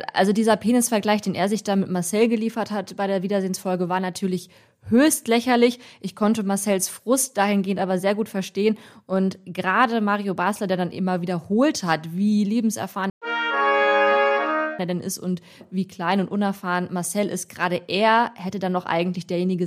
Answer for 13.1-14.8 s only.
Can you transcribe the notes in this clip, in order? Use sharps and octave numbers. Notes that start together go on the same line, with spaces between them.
A#3 D#4 A#4
A#3 D#4 G#4 C#5
G#3 D#4
A#3 F4
A#3 D#4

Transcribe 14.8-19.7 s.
er denn ist und wie klein und unerfahren Marcel ist, gerade er hätte dann noch eigentlich derjenige